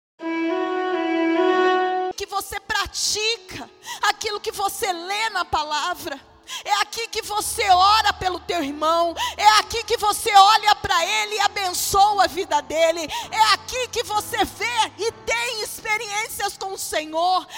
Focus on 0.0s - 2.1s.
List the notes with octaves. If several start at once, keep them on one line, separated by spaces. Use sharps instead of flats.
E4
F#4
E4
F#4